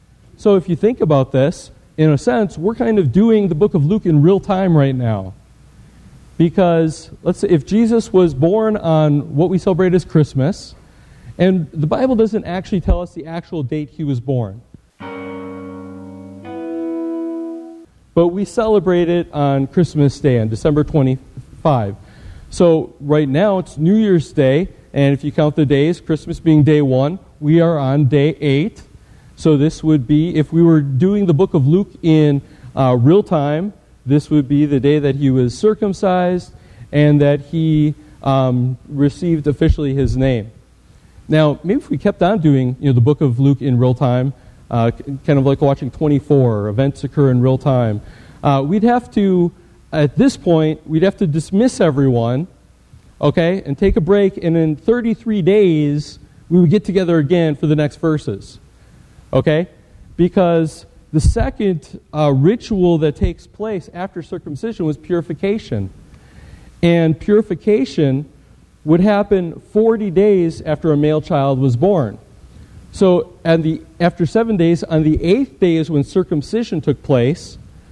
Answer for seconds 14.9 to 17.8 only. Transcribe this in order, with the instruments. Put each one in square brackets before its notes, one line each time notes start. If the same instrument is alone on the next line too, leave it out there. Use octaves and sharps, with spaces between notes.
[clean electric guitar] G2 C#4 A#4
[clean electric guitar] B3 [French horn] E4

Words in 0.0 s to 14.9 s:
So if you think about this, in a sense, we're kind of doing the book of Luke in real time right now. Because, let's say, if Jesus was born on what we celebrate as Christmas, and the Bible doesn't actually tell us the actual date he was born,